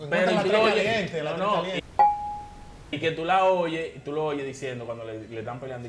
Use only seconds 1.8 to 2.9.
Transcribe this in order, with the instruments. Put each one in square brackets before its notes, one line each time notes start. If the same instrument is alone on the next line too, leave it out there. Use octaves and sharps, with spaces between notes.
[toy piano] G#5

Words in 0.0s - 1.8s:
Pero la tú caliente, no, no, caliente.